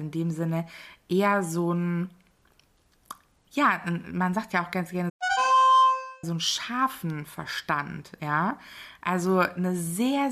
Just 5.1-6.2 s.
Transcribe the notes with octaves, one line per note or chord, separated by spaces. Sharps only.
F#5
G5
C5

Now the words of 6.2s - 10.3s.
so einen scharfen Verstand, ja. Also eine sehr,